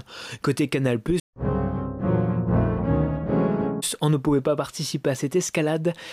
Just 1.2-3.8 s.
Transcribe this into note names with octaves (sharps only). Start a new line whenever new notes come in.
C2 G2 C#3 F#3 C4
E2 A#2 D3 F3 F#3 A#3
A#1 F2 A#2 D#3 G3 A3
D2 B2 D#3 C#4
C3 E3 F#3 G#3 A3 C#4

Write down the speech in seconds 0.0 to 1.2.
Côté Canal+,